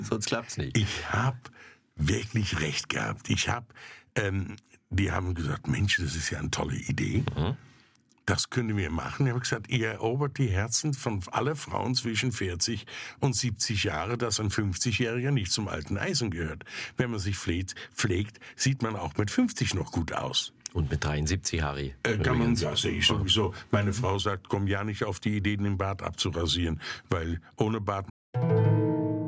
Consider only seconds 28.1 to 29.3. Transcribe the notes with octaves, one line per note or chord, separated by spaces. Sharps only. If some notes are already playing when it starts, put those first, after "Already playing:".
B2
E3
A2
A3
D#3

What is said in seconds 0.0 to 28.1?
sonst klappt's nicht. Ich habe wirklich recht gehabt. Ich habe, ähm, die haben gesagt, Mensch, das ist ja eine tolle Idee. Mhm das können wir machen. Ich habe gesagt, ihr erobert die Herzen von aller Frauen zwischen 40 und 70 Jahre, dass ein 50-Jähriger nicht zum alten Eisen gehört. Wenn man sich pflegt, pflegt, sieht man auch mit 50 noch gut aus. Und mit 73, Harry. Äh, kann man, ja, sehe ich sowieso. Meine Frau sagt, komm ja nicht auf die Idee, den Bart abzurasieren, weil ohne Bart